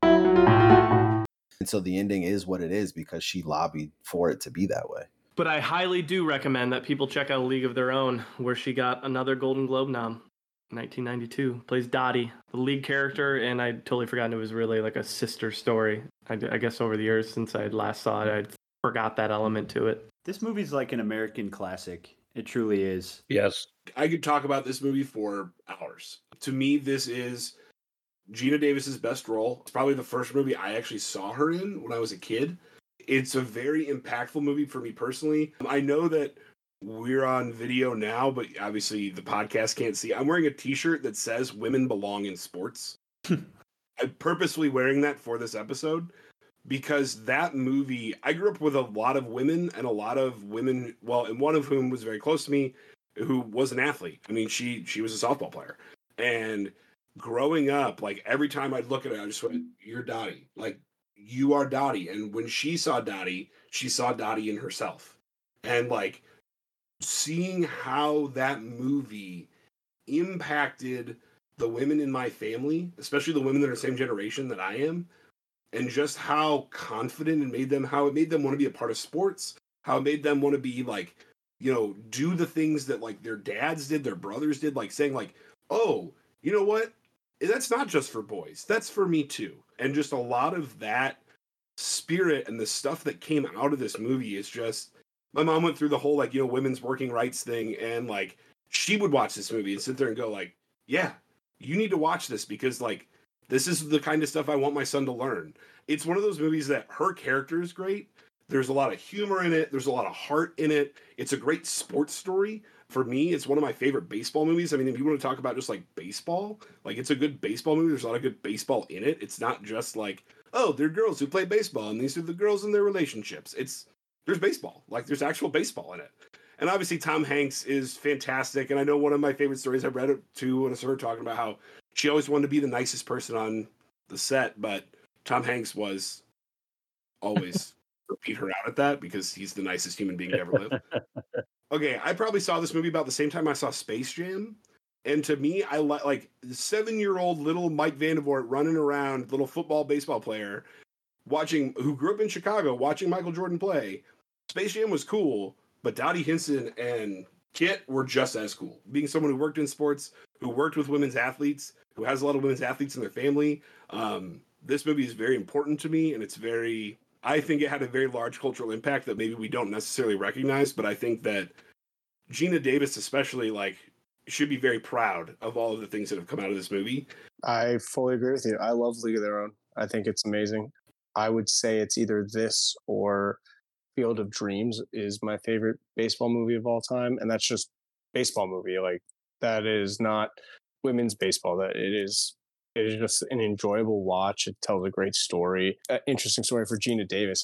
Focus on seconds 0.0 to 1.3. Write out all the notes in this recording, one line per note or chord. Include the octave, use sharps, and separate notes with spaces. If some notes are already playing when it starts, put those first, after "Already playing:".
F#3 E4
F#3
F4
A2
F4
A3 F#4
A2 F#4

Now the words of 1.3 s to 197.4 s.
And so the ending is what it is because she lobbied for it to be that way. But I highly do recommend that people check out A League of Their Own, where she got another Golden Globe nom. 1992 plays Dottie, the lead character, and I totally forgotten it was really like a sister story. I, I guess over the years since I last saw it, I forgot that element to it. This movie's like an American classic. It truly is. Yes. I could talk about this movie for hours. To me, this is Geena Davis's best role. It's probably the first movie I actually saw her in when I was a kid. It's a very impactful movie for me personally. I know that we're on video now, but obviously the podcast can't see. I'm wearing a t-shirt that says women belong in sports. I'm purposely wearing that for this episode because that movie I grew up with a lot of women and a lot of women well and one of whom was very close to me who was an athlete. I mean she she was a softball player. And growing up, like every time I'd look at her, I just went, You're Dottie. Like you are Dottie. And when she saw Dottie, she saw Dottie in herself. And like seeing how that movie impacted the women in my family, especially the women that are the same generation that I am, and just how confident it made them, how it made them want to be a part of sports, how it made them want to be like, you know, do the things that like their dads did, their brothers did, like saying like, oh, you know what? That's not just for boys. That's for me too. And just a lot of that spirit and the stuff that came out of this movie is just my mom went through the whole like, you know, women's working rights thing and like she would watch this movie and sit there and go like, yeah, you need to watch this because like this is the kind of stuff I want my son to learn. It's one of those movies that her character is great. There's a lot of humor in it. There's a lot of heart in it. It's a great sports story. For me, it's one of my favorite baseball movies. I mean, if you want to talk about just like baseball, like it's a good baseball movie. There's a lot of good baseball in it. It's not just like, oh, they're girls who play baseball and these are the girls in their relationships. It's there's baseball. Like there's actual baseball in it. And obviously Tom Hanks is fantastic. And I know one of my favorite stories I read it too when I started talking about how she always wanted to be the nicest person on the set, but Tom Hanks was always repeat her out at that because he's the nicest human being to ever live. okay, I probably saw this movie about the same time I saw Space Jam. And to me, I li- like seven year old little Mike Van De Voort running around, little football baseball player, watching who grew up in Chicago, watching Michael Jordan play. Space Jam was cool, but Dottie Hinson and Kit were just as cool. Being someone who worked in sports, who worked with women's athletes, who has a lot of women's athletes in their family, um, this movie is very important to me, and it's very. I think it had a very large cultural impact that maybe we don't necessarily recognize, but I think that Geena Davis, especially, like, should be very proud of all of the things that have come out of this movie. I fully agree with you. I love League of Their Own. I think it's amazing. I would say it's either this or Field of Dreams is my favorite baseball movie of all time, and that's just baseball movie. Like that is not women's baseball. That it is. It is just an enjoyable watch. It tells a great story. Uh, interesting story for Geena Davis.